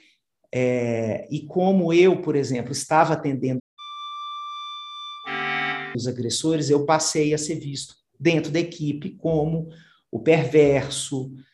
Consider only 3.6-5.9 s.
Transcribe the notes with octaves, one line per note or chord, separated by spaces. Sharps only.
D6
D3 A#3 C4 C#4 G4 F#5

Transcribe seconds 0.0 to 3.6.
É, e como eu, por exemplo, estava atendendo